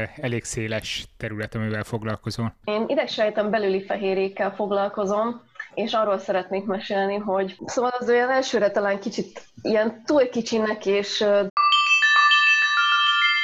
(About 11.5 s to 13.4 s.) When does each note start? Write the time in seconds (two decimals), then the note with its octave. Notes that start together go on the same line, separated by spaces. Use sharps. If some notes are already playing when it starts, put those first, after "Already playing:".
11.57 D6
11.72 G7
11.87 E7
12.02 A6
12.16 D6
12.31 G7
12.47 E7
12.62 A6
12.77 F6
12.92 F6
13.07 G7
13.22 C7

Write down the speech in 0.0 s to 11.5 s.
elég széles terület, amivel foglalkozol. Én idegsejtem belüli fehérjékkel foglalkozom, és arról szeretnék mesélni, hogy szóval az olyan elsőre talán kicsit ilyen túl kicsinek és